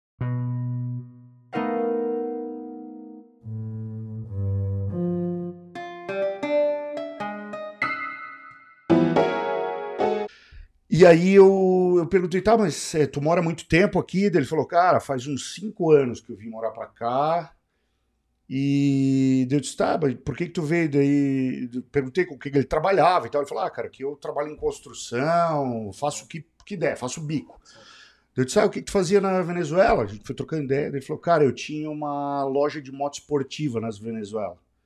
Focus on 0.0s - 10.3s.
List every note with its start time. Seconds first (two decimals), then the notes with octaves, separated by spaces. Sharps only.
0.21 B2
1.53 A3 B3 D#4 A#4 F5 F#5
3.45 A2
4.26 G2
4.91 F3
5.75 F4
6.09 G3
6.22 G4
6.43 D4
6.97 E5
7.20 G#3
7.53 D#5
7.82 D#6 E6 F#6 B6 C7
8.90 E3 F3 G3 B3 E4
9.16 F#4 G#4 A#4 C#5 E5
9.99 G#3 F#4 G#4 A4